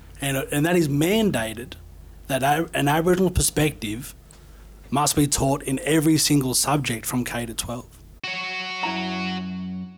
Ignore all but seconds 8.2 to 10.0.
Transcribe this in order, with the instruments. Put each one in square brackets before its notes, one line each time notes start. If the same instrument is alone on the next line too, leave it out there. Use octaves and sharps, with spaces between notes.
[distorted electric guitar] F#4 C#5
[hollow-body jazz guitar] F#2 E4 A#5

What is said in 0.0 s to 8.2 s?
And, uh, and that is mandated that a, an Aboriginal perspective must be taught in every single subject from K to 12